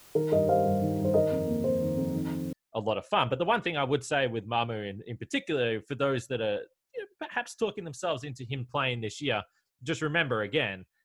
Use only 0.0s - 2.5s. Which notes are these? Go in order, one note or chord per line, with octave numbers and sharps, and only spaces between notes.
D#3 A#4
G2 A#4 D#5
G3 C5 F5
G2
D#3
G2
C5
D#3 A#4 D#5
F2
A#3
F2 C5
D#3
F2
D#3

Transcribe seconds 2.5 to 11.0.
a lot of fun. But the one thing I would say with Mamu in, in particular, for those that are you know, perhaps talking themselves into him playing this year, just remember again,